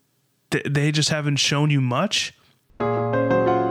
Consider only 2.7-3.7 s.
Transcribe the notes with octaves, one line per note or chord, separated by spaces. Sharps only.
A#2 G#4
A#2
C#4 C5
F#3 C5
F4 F#5